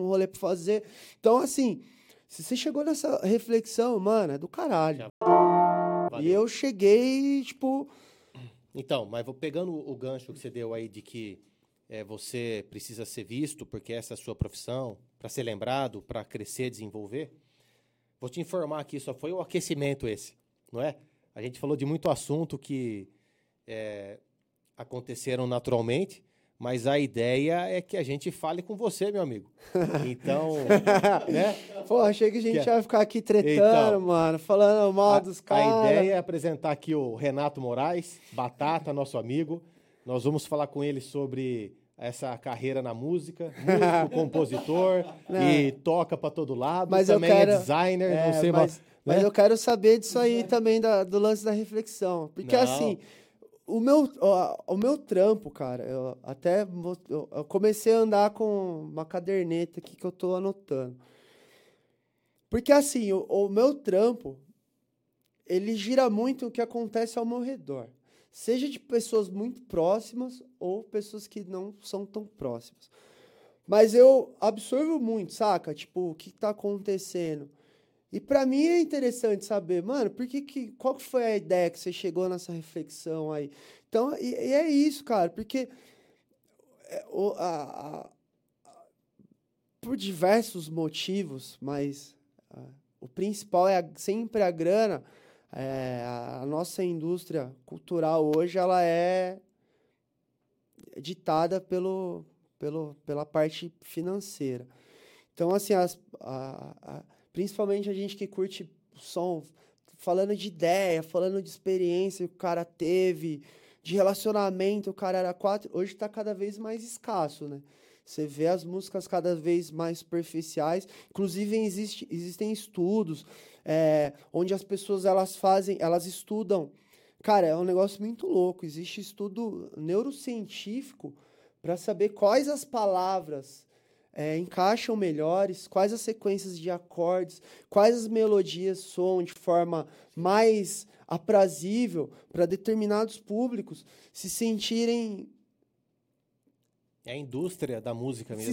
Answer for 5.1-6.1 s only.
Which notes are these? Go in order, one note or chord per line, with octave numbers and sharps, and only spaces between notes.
F3 A3 D#4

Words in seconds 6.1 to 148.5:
E eu cheguei, tipo, Então, mas vou pegando o gancho que você deu aí de que é, você precisa ser visto porque essa é a sua profissão, para ser lembrado, para crescer, desenvolver. vou te informar aqui, só foi o aquecimento esse, não é? A gente falou de muito assunto que é, aconteceram naturalmente, mas a ideia é que a gente fale com você, meu amigo. Então, né? Pô, achei que a gente Que- ia ficar aqui tretando, Então, mano, falando mal A, dos a caras. ideia é apresentar aqui o Renato Moraes, Batata, nosso amigo. Nós vamos falar com ele sobre essa carreira na música, músico, compositor e toca pra todo lado. Mas eu também quero- é designer, É, não sei mas, mais. mas né? eu quero saber disso aí também, da- do lance da reflexão. Porque Não. assim, o meu, ó, o meu trampo, cara, eu até eu comecei a andar com uma caderneta aqui que eu tô anotando. Porque assim, o, o meu trampo, ele gira muito o que acontece ao meu redor. Seja de pessoas muito próximas ou pessoas que não são tão próximas. Mas eu absorvo muito, saca? Tipo, o que tá acontecendo. E pra mim é interessante saber, mano, por que que, qual que foi a ideia que você chegou nessa reflexão aí? Então, e, e é isso, cara, porque é, o- a- a- a- por diversos motivos, mas o principal é sempre a grana. é, a, a nossa indústria cultural hoje ela é ditada pelo, pelo, pela parte financeira. Então, assim, as, a- a- principalmente a gente que curte som, falando de ideia, falando de experiência que o cara teve, de relacionamento, o cara era quatro, hoje está cada vez mais escasso, né? Você vê as músicas cada vez mais superficiais. Inclusive, existe, existem estudos é, onde as pessoas elas fazem, elas estudam. Cara, é um negócio muito louco. Existe estudo neurocientífico para saber quais as palavras é, encaixam melhores, quais as sequências de acordes, quais as melodias soam de forma mais aprazível para determinados públicos se sentirem É a indústria da música mesmo.